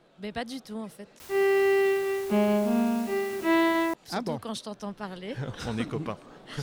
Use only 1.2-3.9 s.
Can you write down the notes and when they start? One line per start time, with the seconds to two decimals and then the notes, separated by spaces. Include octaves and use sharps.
1.31 G4
2.30 G#3
2.64 A#3
3.09 G4
3.43 E4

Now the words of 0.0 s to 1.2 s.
Mais pas du tout en fait.